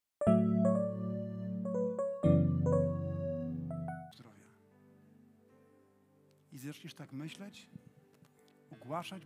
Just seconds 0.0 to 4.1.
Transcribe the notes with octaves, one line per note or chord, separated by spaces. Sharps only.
D5
A2 F#3 A3 E5
C#5
D5
C#5
B4
C#5
F#2 C#3 E3 B3 D5
B4
C#5
E5
F#5